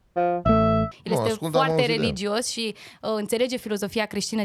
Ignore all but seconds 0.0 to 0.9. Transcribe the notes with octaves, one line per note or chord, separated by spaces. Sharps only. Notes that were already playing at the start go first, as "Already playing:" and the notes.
F3
A1 A3 E5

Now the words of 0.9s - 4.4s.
el Nu, este ascult, dar am foarte auzit de el. religios și uh, înțelege filozofia creștină